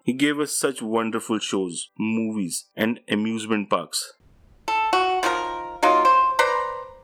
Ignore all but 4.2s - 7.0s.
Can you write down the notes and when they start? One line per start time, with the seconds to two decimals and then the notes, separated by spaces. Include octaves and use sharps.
4.68 A4
4.93 F#4
5.23 D#3 F3 C#4 A#4
5.83 F#3 A#3 D#4 F4
6.05 C5
6.39 B4 C5 D5 A#5